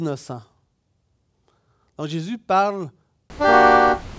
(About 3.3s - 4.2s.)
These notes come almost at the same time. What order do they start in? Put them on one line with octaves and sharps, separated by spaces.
D4 G4 A#3 F#4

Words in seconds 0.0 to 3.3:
innocents. Donc Jésus parle